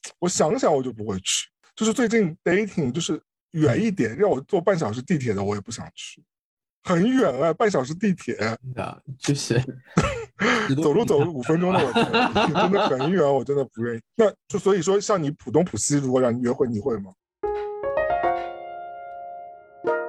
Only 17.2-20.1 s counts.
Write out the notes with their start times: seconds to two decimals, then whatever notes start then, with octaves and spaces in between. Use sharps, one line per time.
17.43 G#4
17.83 C#5
17.97 D#5
18.10 F5
18.23 F4 C5 F5 F#5 A#5 C#6
19.84 F4 A#4 D#5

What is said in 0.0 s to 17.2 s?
我想想我就不会去。就是最近 dating 就是远一点，让我坐半小时地铁的我也不想去。很远啊，半小时地铁，真的就是走路走五分钟的，我觉得 真的很远，我真的不愿意。那就所以说，像你浦东浦西，如果让你约会，你会吗？